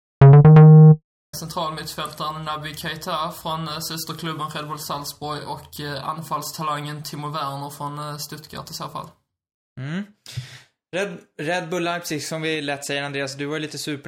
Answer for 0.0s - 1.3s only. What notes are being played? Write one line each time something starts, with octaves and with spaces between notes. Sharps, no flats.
C#3
D3
D#3
D#3